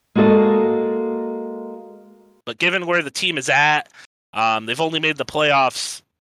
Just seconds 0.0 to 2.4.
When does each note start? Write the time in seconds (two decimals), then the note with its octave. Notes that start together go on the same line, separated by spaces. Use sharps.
0.15 G#3 A#3 F#4 A4 D#5